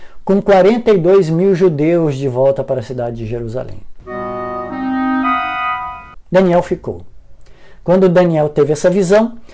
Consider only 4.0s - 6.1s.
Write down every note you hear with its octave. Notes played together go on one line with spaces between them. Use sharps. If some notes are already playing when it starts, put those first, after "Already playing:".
A#2 G3 B3 F#4 D#5
C4 D#4
F5 F#5 B5 D#6